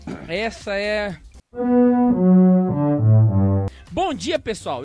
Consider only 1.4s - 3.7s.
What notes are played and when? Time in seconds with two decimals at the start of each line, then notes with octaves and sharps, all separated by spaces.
1.56 B3
2.15 F#3
2.73 D3
3.02 A2
3.31 G2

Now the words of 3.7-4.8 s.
Bom dia, pessoal.